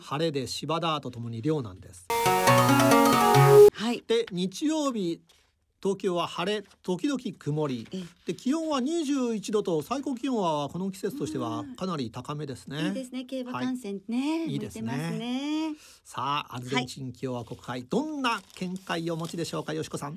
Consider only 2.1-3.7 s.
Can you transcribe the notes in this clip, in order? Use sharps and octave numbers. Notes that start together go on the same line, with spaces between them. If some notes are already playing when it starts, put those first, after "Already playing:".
Already playing: A#3
F#3
B2 C#5
D#5
C#4
E5
A#3
D#5
F#3
G#4
C#3